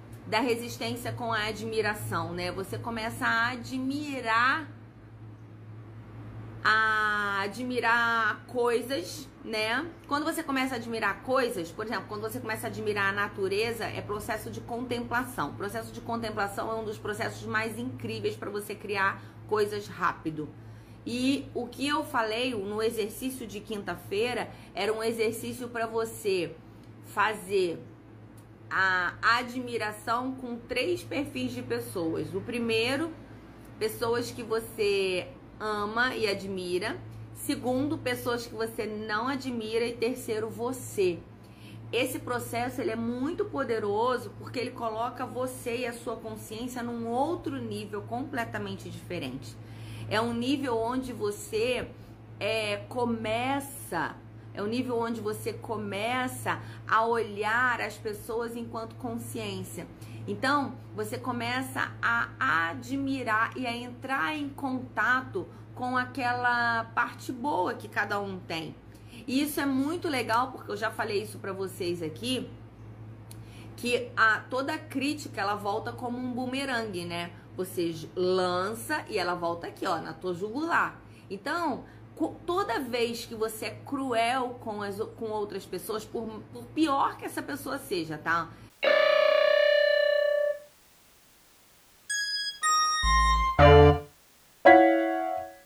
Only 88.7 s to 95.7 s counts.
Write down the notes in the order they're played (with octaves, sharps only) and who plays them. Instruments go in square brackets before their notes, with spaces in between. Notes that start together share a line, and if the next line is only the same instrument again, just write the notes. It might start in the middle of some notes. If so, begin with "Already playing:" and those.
[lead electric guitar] C#5 D5
[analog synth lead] G#6
[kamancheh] D#6 [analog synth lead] A#6
[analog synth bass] A1 [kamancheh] C6
[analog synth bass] E2 [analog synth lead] D3 [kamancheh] D5 F5
[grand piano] E4 C#5 F5 F#5 G#6 B6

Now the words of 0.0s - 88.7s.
da resistência com a admiração, né? Você começa a admirar, a admirar coisas, né? Quando você começa a admirar coisas, por exemplo, quando você começa a admirar a natureza, é processo de contemplação. O processo de contemplação é um dos processos mais incríveis para você criar coisas rápido. E o que eu falei no exercício de quinta-feira era um exercício para você fazer a admiração com três perfis de pessoas. O primeiro, pessoas que você ama e admira. Segundo, pessoas que você não admira. E terceiro, você. Esse processo ele é muito poderoso porque ele coloca você e a sua consciência num outro nível completamente diferente. É um nível onde você é, começa, é um nível onde você começa a olhar as pessoas enquanto consciência. Então, você começa a admirar e a entrar em contato com aquela parte boa que cada um tem. E isso é muito legal porque eu já falei isso para vocês aqui, que a toda crítica ela volta como um bumerangue, né? Você lança e ela volta aqui, ó, na tua jugular. Então, toda vez que você é cruel com, as, com outras pessoas, por, por pior que essa pessoa seja, tá?